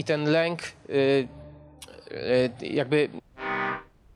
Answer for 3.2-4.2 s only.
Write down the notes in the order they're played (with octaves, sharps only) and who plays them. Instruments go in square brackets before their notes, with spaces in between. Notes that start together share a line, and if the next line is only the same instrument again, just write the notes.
[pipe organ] C3 D#3 G3 B3